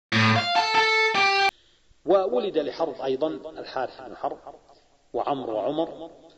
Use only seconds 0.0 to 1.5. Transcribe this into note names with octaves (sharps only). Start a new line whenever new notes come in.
A2
F5
A4
A4
G4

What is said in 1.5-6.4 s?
وولد لحرب أيضا الحارث بن حرب وعمر وعمر